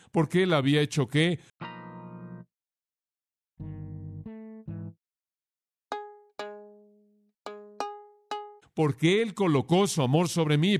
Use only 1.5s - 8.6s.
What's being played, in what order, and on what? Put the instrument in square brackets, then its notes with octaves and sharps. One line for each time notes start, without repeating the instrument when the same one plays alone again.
[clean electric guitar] B1 F3 A#3 D#4 B4 A#5
[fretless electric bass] G1 D#3
A3
G#2 E3
[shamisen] G#4
G#3
G#3
G#4
G#4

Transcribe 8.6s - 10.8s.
Porque él colocó su amor sobre mí.